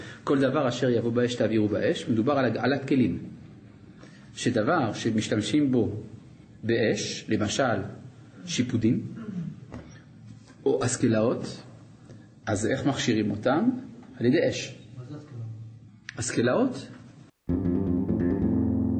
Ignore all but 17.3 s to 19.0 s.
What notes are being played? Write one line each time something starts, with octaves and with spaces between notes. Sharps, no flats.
F2
G2
F2
G2
F2
G2
F2 A2
F2
G2
F2 A2